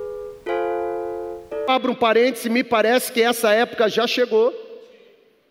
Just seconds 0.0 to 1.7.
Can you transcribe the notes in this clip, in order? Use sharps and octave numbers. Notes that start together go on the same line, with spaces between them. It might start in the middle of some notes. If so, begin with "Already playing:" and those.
Already playing: G#4 B4
F4 A4 C5 F5 G#5
E4 A4 D5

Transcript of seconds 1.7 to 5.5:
abro um parêntese, me parece que essa época já chegou,